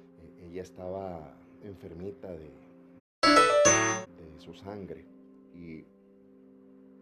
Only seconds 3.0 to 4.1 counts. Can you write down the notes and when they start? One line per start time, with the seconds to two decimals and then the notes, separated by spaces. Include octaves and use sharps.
3.23 D4 E4 C#5
3.36 A4 B4 E5
3.50 D5
3.65 A2 F#3 C#5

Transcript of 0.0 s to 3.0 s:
E, ella estaba enfermita de,